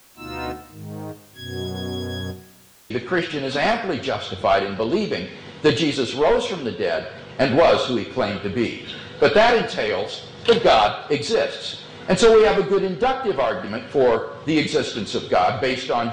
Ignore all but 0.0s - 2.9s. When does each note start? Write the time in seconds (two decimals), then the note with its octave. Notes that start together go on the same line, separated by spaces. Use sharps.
0.17 D2 B2 B3 D#4 F4 E6
0.71 G#2 D#3
1.35 F#2 B2 G#6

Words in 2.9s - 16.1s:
the Christian is amply justified in believing that Jesus rose from the dead and was who he claimed to be. But that entails that God exists. And so we have a good inductive argument for the existence of God based on